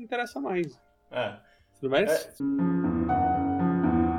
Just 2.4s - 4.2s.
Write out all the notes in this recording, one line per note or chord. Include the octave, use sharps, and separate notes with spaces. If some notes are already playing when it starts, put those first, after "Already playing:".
Already playing: C#3
F3
E2
F#1 F#5
C#3
F3
E2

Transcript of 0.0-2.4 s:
interessa mais. É, Você não vai É.